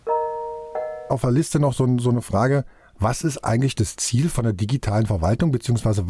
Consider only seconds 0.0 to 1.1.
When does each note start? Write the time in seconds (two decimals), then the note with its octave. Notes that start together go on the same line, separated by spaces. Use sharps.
0.07 A#4 D#5 A#5
0.75 B4 D#5 F#5